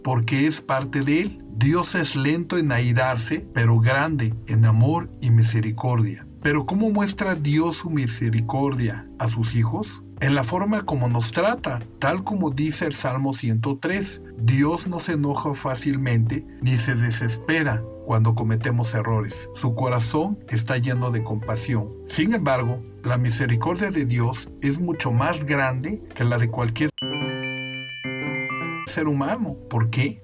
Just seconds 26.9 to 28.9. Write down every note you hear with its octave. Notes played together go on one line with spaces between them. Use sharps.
C3 F#7
D3 D7
C3
A6
D7
D7
D7
D7
C3 C7
D3 C7
C3
C7
C3 D6
E3 C7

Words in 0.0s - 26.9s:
porque es parte de Él. Dios es lento en airarse, pero grande en amor y misericordia. Pero ¿cómo muestra Dios su misericordia a sus hijos? En la forma como nos trata, tal como dice el Salmo 103. Dios no se enoja fácilmente ni se desespera cuando cometemos errores. Su corazón está lleno de compasión. Sin embargo, la misericordia de Dios es mucho más grande que la de cualquier